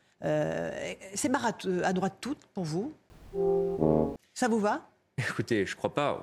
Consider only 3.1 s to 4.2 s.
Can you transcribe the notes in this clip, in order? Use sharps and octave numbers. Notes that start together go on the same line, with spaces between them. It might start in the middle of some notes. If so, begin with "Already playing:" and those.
F3 G4
D#2 C#3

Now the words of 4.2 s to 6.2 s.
Ça vous va? Écoutez, je ne crois pas.